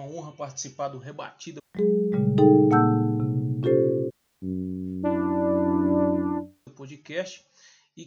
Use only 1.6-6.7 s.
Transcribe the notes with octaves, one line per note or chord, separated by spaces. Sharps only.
F#3 G#3 G#4
A#2 C#3 G3 G#3
D#4 G#4 A4 G5
A#2 A#3 F#5 A5 E6 G6
C3
C#4 F4 G4 A4 C5
F#2
D4 E4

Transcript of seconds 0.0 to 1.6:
honra participar do Rebatida